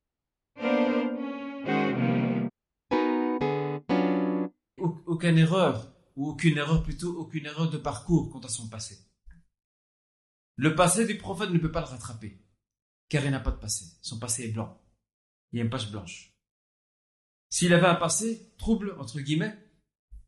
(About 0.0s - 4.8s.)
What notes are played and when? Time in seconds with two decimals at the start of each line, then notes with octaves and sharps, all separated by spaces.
0.60 A#3 B3 D4 A#4 C5
1.16 C#4
1.65 D#3 G#3 C#4 F#4 C5
1.93 C3 D#3 F3 G3 A#3 B3
2.91 B3 D#4 F#4 A#4 B4 G#5
3.41 D3 B3 G#4
3.89 F#3 B3 C#4 D4 F4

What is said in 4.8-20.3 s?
aucune erreur, ou aucune erreur plutôt, aucune erreur de parcours quant à son passé. Le passé du prophète ne peut pas le rattraper, car il n'a pas de passé. Son passé est blanc. Il y a une page blanche. S'il avait un passé trouble, entre guillemets,